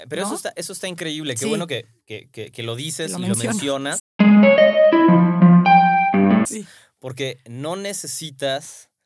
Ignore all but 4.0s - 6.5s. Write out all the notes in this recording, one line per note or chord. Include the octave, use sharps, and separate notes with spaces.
G#3
C#5
D#5
E4
F3
F3
G5
G2
A2